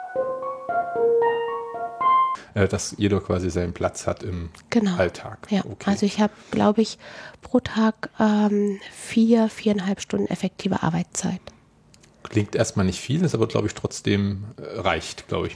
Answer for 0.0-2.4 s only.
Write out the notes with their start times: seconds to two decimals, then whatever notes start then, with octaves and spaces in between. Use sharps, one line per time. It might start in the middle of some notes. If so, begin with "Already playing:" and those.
Already playing: F#5
0.16 C5
0.43 C#6
0.69 F5
0.96 A#4
1.22 A#5
1.48 C#6
1.74 F5
2.01 C6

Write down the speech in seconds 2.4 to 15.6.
äh, dass jeder quasi seinen Platz hat im genau. Alltag. Ja, okay. also ich habe, glaube ich, pro Tag ähm, vier, viereinhalb Stunden effektive Arbeitszeit klingt erstmal nicht viel, ist aber, glaube ich, trotzdem äh, reicht, glaube ich.